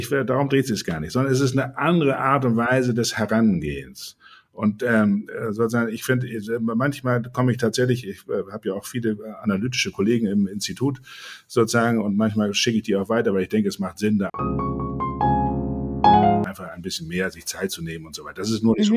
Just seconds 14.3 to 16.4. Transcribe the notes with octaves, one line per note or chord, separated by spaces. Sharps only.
C#6
C#2 C3 F3 G#3 D#6
C#6
C#6
C6
C#2 C3 F3 G#3 G#5
G#2 F3 G#3 G#5
F#5
F5